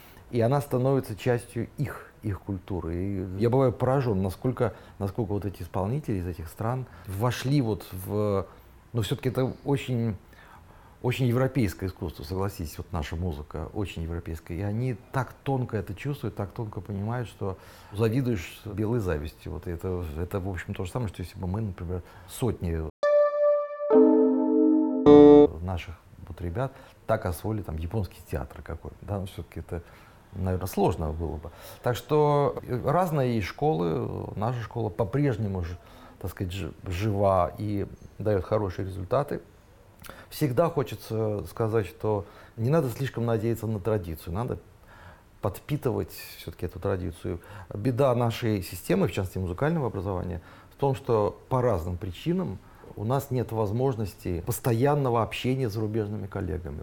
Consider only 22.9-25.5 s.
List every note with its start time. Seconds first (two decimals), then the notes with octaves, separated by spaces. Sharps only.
23.03 D5
23.90 C4 D#4 A4
25.06 A#1 D3